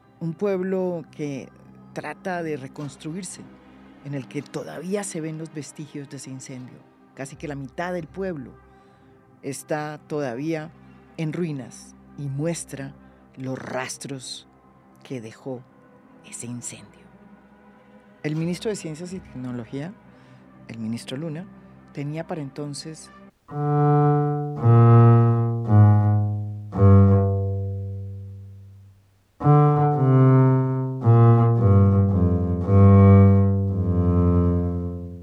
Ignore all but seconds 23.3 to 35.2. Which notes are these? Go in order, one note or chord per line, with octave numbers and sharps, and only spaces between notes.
D3
A#2
G#2
G2
D3
C3
A#2
G2
F2
G2
F2